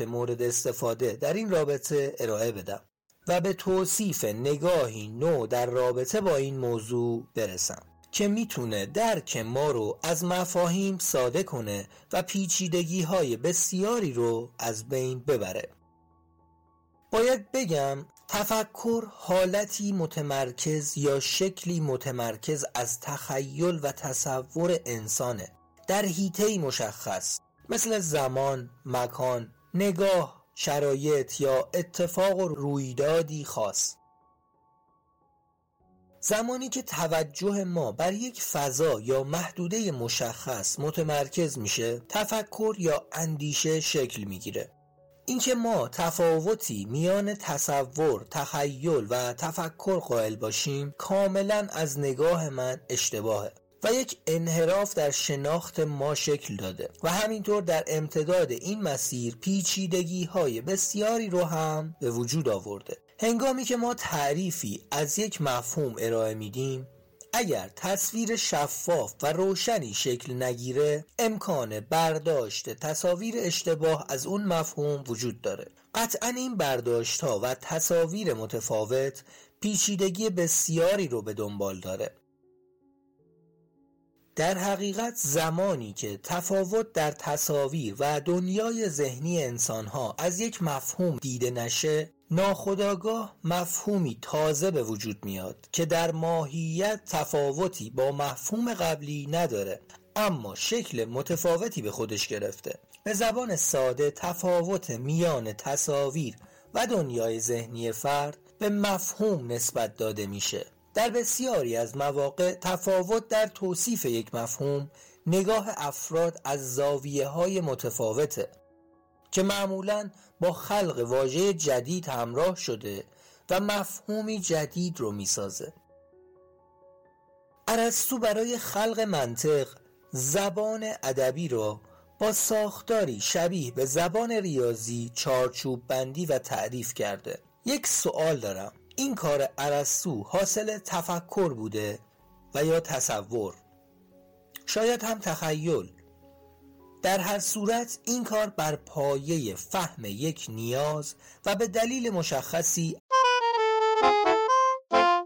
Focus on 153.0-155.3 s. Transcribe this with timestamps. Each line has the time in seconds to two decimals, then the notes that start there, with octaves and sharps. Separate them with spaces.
153.12 C5
153.24 B4
153.41 A#4
153.53 A#4
153.57 A4
153.80 A4
153.95 A4
154.02 C4 F4 G#4
154.25 E4 F#4 A4
154.48 C5
154.93 A3 C4 F4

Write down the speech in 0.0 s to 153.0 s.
مورد استفاده در این رابطه ارائه بدم و به توصیف نگاهی نو در رابطه با این موضوع برسم که می‌تونه درک ما رو از مفاهیم ساده کنه و پیچیدگی های بسیاری رو از بین ببره. باید بگم تفکر حالتی متمرکز یا شکلی متمرکز از تخیل و تصور انسانه. در حیطه مشخص مثل زمان، مکان، نگاه، شرایط یا اتفاق و رویدادی خاص. زمانی که توجه ما بر یک فضا یا محدوده مشخص متمرکز میشه تفکر یا اندیشه شکل می‌گیره. اینکه ما تفاوتی میان تصور، تخیل و تفکر قائل باشیم کاملا از نگاه من اشتباهه. و یک انحراف در شناخت ما شکل داده و همینطور در امتداد این مسیر پیچیدگی های بسیاری رو هم به وجود آورده. هنگامی که ما تعریفی از یک مفهوم ارائه میدیم اگر تصویر شفاف و روشنی شکل نگیره امکان برداشت تصاویر اشتباه از اون مفهوم وجود داره. قطعا این برداشت ها و تصاویر متفاوت پیچیدگی بسیاری رو به دنبال داره. در حقیقت زمانی که تفاوت در تصاویر و دنیای ذهنی انسانها از یک مفهوم دیده نشه ناخداگاه مفهومی تازه به وجود میاد که در ماهیت تفاوتی با مفهوم قبلی نداره اما شکل متفاوتی به خودش گرفته. به زبان ساده تفاوت میان تصاویر و دنیای ذهنی فرد به مفهوم نسبت داده میشه. در بسیاری از مواقع تفاوت در توصیف یک مفهوم نگاه افراد از زاویه های متفاوته که معمولا با خلق واژه جدید همراه شده و مفهومی جدید رو می‌سازه. ارسطو برای خلق منطق زبان ادبی را با ساختاری شبیه به زبان ریاضی چارچوب بندی و تعریف کرده. یک سوال دارم. این کار ارسطو حاصل تفکر بوده و یا تصور. شاید هم تخیل. در هر صورت این کار بر پایه فهم یک نیاز و به دلیل مشخصی